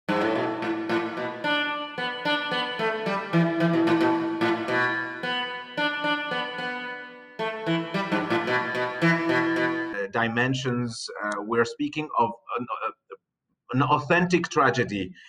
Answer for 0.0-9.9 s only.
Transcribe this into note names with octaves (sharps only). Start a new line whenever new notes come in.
G2
A2
B2
A2
A2
B2
D4
B3
D4
B3
A3
G3
E3
E3
B2
A2
B2
A2
B2
B3
D4
D4
B3
B3
A3
E3
G3
G2
A2
B2
B2
E3
B2
B2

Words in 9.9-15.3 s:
dimensions. Uh, we're speaking of an, uh, an authentic tragedy,